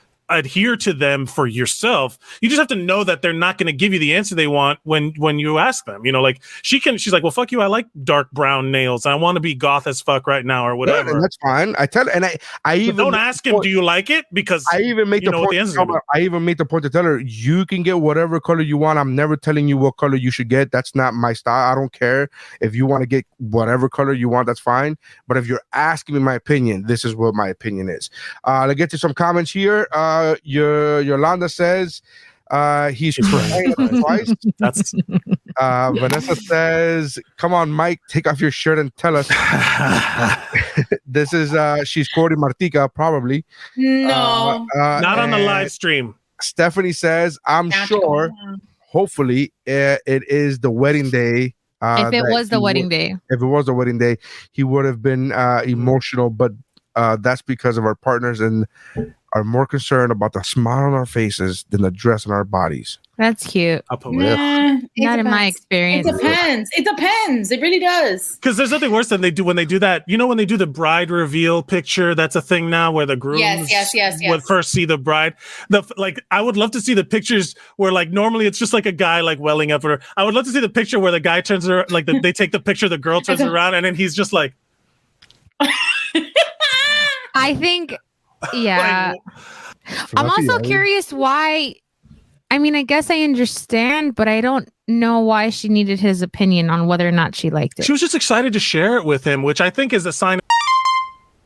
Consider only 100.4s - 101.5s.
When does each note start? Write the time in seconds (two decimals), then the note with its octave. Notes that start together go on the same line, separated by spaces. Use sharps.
100.50 A#5
100.61 D6
100.67 C6
100.85 C6